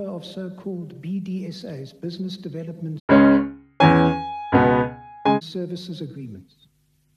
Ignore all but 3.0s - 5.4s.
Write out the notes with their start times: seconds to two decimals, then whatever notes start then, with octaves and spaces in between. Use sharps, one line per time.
3.09 C#2 C#3 G#3 C#4
3.80 E2 E3 C#4 G#5
4.52 C#2 B2 B3
5.25 C#3 G#3 G#5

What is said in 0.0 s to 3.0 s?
of so called BDSAs, Business Development